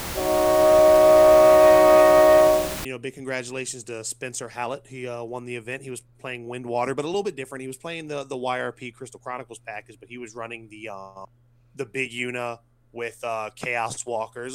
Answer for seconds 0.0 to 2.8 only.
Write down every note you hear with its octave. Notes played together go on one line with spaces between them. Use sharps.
D#4 F#4 C#5 D#5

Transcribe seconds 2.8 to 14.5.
You know, big congratulations to Spencer Hallett. He uh, won the event. He was playing Windwater, but a little bit different. He was playing the the YRP Crystal Chronicles package, but he was running the uh, the big Yuna with uh, Chaos Walkers.